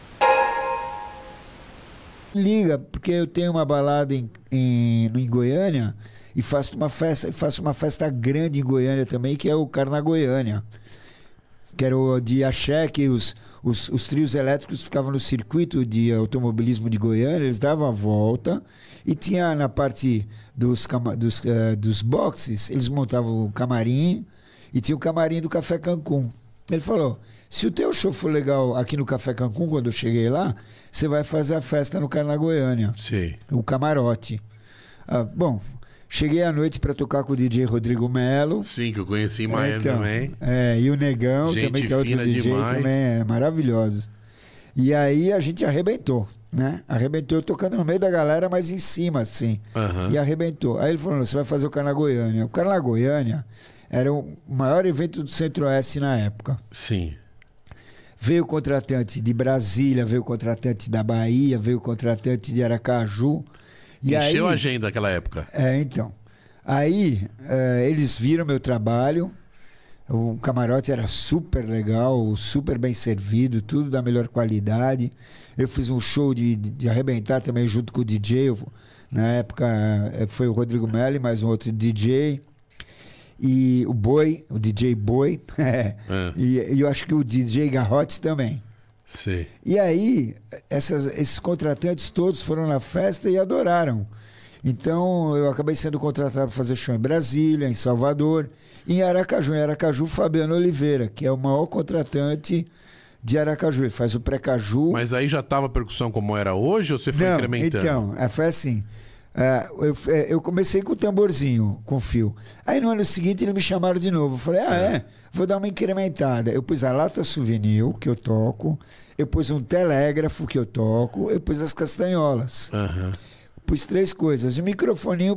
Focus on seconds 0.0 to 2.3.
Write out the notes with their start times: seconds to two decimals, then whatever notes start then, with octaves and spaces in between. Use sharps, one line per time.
0.21 A#4 C5 G#5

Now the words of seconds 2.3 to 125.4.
liga, porque eu tenho uma balada em, em, em Goiânia e faço uma festa, faço uma festa grande em Goiânia também, que é o Carna Goiânia. Que era o de axé, que os, os, os trios elétricos ficavam no circuito de automobilismo de Goiânia, eles davam a volta e tinha na parte dos, dos, eh, dos boxes, eles montavam o camarim e tinha o camarim do Café Cancún. Ele falou: se o teu show for legal aqui no Café Cancún, quando eu cheguei lá, você vai fazer a festa no Carna Goiânia, Sei. o camarote. Ah, bom, cheguei à noite para tocar com o DJ Rodrigo Melo. Sim, que eu conheci em Miami Então, também. É, e o Negão Gente também, que é outro DJ demais. também, é maravilhoso. E aí a gente arrebentou, né? Arrebentou tocando no meio da galera, mas em cima, assim. Aham. E arrebentou. Aí ele falou: você vai fazer o Carna Goiânia. O Carna Goiânia era o maior evento do Centro-Oeste na época. Sim. Veio contratante de Brasília, veio contratante da Bahia, veio contratante de Aracaju. E Encheu aí, a agenda naquela época. É, então. Aí eh, eles viram meu trabalho. O camarote era super legal, super bem servido, tudo da melhor qualidade. Eu fiz um show de, de, de arrebentar também junto com o DJ. Eu- na época eh, foi o Rodrigo Melli, mais um outro DJ. E o Boi, o DJ Boi. É. e, e eu acho que o DJ Garrotes também. Sei. E aí, essas- esses contratantes todos foram na festa e adoraram. Então, eu acabei sendo contratado para fazer show em Brasília, em Salvador, em Aracaju. Em Aracaju, Fabiano Oliveira, que é o maior contratante de Aracaju. Ele faz o pré-caju. Mas aí já tava a percussão como era hoje ou você foi Não, incrementando? então, é, foi assim. É, eu, é, eu comecei com o tamborzinho, com fio. Aí no ano seguinte eles me chamaram de novo. Eu falei, ah, é? Vou dar uma incrementada. Eu pus a lata souvenir, que eu toco. Eu pus um telégrafo, que eu toco. Eu pus as castanholas. Aham. Pus três coisas. Um microfoninho